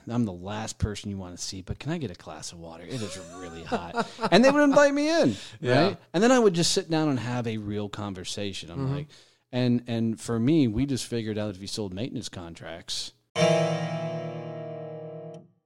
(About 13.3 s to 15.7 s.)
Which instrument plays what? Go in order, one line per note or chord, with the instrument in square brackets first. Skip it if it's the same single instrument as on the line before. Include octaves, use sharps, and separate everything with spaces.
[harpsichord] A#2 D#3 E3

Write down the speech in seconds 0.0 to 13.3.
I'm the last person you want to see, but can I get a glass of water? It is really hot." and they would invite me in, Yeah. right? And then I would just sit down and have a real conversation. I'm mm-hmm. like, and and for me, we just figured out if you sold maintenance contracts.